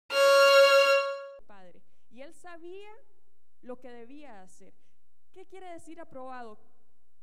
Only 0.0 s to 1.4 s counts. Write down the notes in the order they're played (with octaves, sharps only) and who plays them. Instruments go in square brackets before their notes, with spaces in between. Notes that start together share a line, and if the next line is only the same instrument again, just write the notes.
[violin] C#5 F6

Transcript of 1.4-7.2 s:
Padre. Y él sabía lo que debía hacer. ¿Qué quiere decir aprobado?